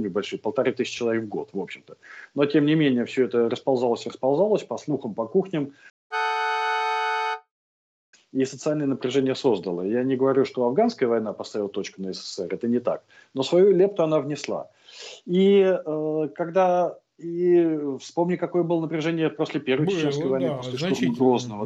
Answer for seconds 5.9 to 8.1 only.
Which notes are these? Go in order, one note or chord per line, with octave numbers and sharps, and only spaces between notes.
A4 F#5 D#6 F#6 G6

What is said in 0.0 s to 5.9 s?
небольшие, полторы тысячи человек в год, в общем-то. Но, тем не менее, все это расползалось, расползалось по слухам, по кухням,